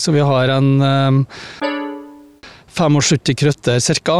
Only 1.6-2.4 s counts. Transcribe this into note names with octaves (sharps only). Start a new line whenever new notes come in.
D4 G#4 A4 C#5 D5 B5